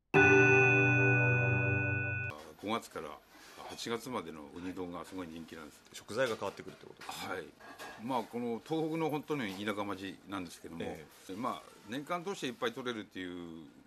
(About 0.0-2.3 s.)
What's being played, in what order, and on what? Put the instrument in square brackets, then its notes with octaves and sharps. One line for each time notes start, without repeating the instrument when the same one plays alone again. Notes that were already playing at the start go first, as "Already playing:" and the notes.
[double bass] G2 B2 [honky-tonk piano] D3 G4 A6 [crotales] F#6 D#7 E7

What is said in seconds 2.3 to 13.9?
5月から 8月までのウニ丼がすごい人気なんです。食材が変わってくるってことですね。はい。まあこの東北の本当に田舎町なんですけども、えー、まあ年間通していっぱい取れるっていう